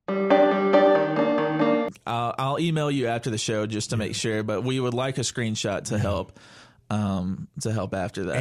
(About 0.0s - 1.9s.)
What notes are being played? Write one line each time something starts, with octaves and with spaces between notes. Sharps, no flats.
G3
D4 G4 D5
G3
D4 G4 D5
D#3
A#3 D4
D#3
A#3 D4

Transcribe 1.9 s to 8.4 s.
I'll, I'll email you after the show just to make sure. But we would like a screenshot to help um, to help after that.